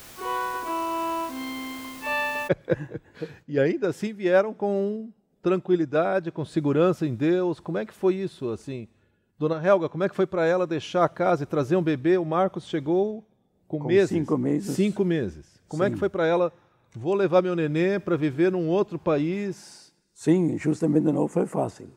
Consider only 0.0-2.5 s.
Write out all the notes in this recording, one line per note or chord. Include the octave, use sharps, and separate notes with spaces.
F#4 B4
E4
C4 C6
D5 A5